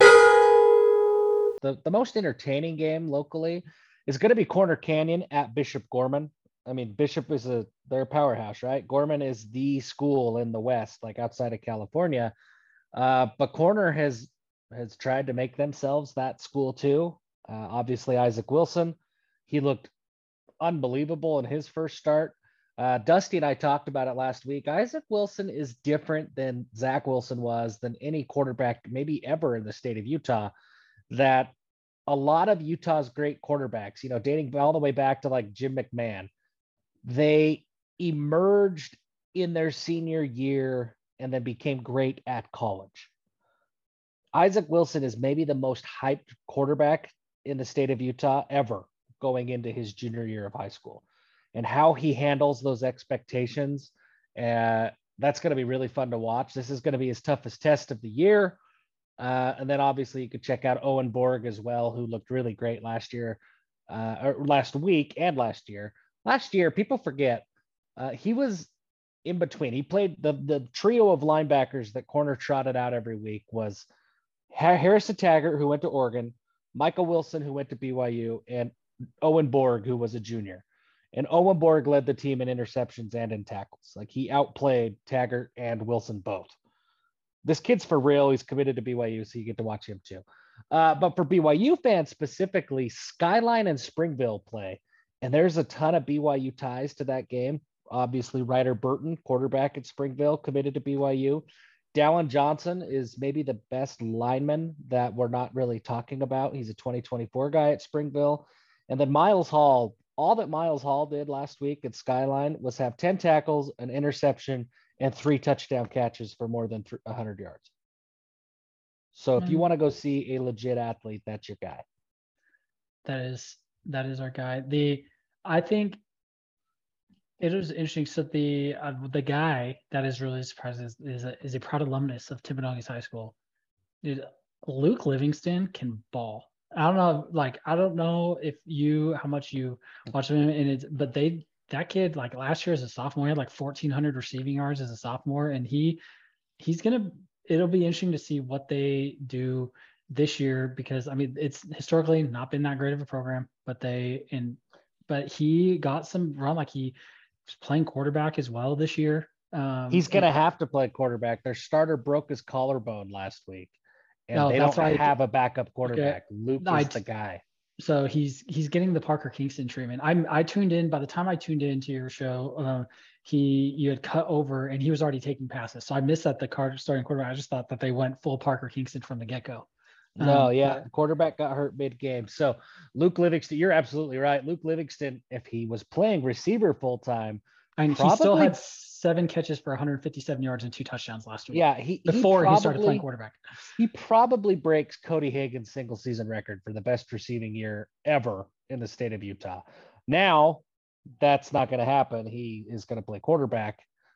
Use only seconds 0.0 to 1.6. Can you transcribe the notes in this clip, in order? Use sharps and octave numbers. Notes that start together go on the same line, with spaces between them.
G#4 A#4 B4